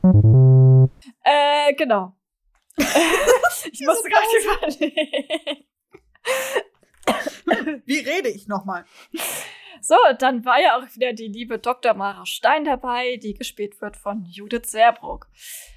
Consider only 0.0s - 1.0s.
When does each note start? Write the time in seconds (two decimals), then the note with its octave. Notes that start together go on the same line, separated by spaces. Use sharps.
0.04 F#3
0.14 G#2
0.24 A2
0.34 C3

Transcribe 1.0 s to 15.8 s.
Äh, genau. ich musste gerade überlegen. Wie rede ich nochmal? So, dann war ja auch wieder die liebe Dr. Mara Stein dabei, die gespielt wird von Judith Serbruck.